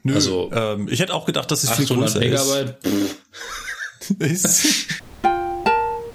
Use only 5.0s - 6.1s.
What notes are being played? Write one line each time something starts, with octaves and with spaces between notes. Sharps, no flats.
F4 G5
A#4 A5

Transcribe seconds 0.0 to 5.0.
Nö, also ähm, ich hätte auch gedacht, dass es viel größer Megabyte, ist.